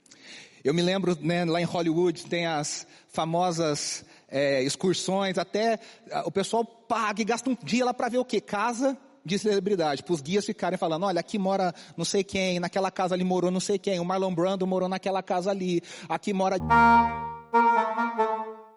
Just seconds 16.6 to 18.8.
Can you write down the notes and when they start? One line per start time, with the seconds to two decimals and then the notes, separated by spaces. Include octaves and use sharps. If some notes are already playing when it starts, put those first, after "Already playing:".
Already playing: D#2
16.70 A#3 A#4
17.54 A#3 A#4
17.66 A#4
17.76 A3 A4
17.96 A#3 A#4
18.18 A3 A4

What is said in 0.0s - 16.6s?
Eu me lembro, né, lá em Hollywood tem as famosas é, excursões, até o pessoal paga e gasta um dia lá para ver o que? Casa de celebridade, para os guias ficarem falando, olha, aqui mora não sei quem, naquela casa ali morou não sei quem, o Marlon Brando morou naquela casa ali, aqui mora